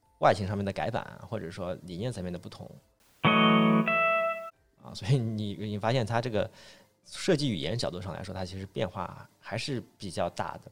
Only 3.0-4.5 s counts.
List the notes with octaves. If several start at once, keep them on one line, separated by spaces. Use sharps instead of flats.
E3 F#3 A3 C#5 D#5
E5